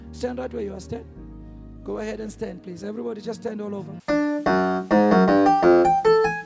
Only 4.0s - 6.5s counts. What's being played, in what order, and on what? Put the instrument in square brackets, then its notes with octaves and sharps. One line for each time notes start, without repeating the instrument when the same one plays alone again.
[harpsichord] D4
F#2
G#2
F#2
G2
G4
F2
G5
A4
G#5